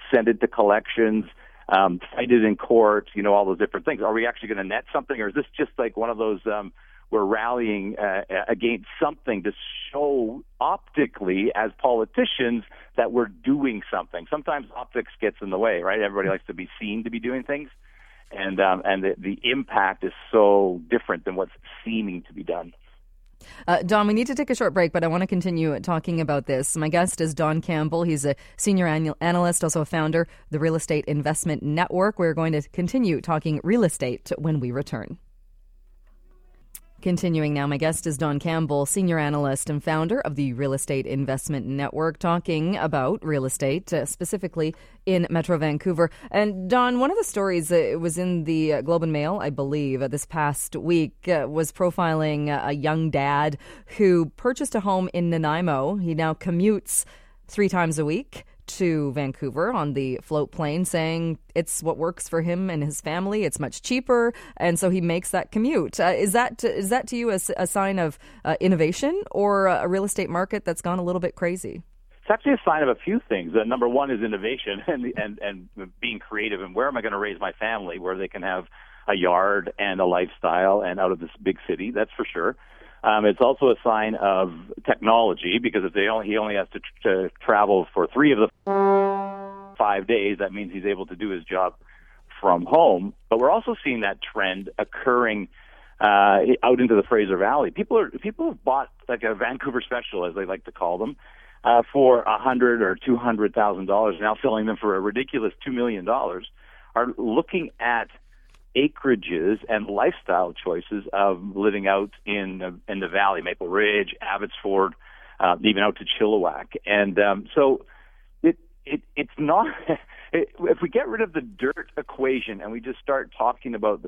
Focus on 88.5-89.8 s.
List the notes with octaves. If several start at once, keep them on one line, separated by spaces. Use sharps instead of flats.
G3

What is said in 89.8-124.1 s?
five days, that means he's able to do his job from home. But we're also seeing that trend occurring uh, out into the Fraser Valley. People are people have bought like a Vancouver special, as they like to call them, uh, for a hundred or two hundred thousand dollars. Now selling them for a ridiculous two million dollars. Are looking at acreages and lifestyle choices of living out in the, in the valley, Maple Ridge, Abbotsford, uh, even out to Chilliwack. And um, so it, it it's not. If we get rid of the dirt equation and we just start talking about the